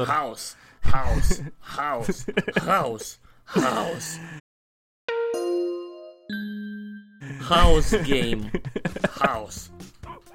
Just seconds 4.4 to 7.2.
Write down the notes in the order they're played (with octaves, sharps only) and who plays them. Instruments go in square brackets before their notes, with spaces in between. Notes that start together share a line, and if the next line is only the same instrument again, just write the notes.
[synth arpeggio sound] A#4
[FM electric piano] F4 C5 D#5
G#3 G6